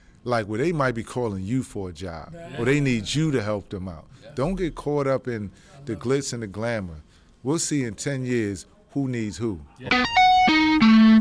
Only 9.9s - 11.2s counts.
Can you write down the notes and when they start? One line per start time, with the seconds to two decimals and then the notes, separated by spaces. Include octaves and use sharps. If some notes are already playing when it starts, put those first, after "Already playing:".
9.92 B3
10.05 A#5
10.17 F#5
10.49 D#4
10.82 A3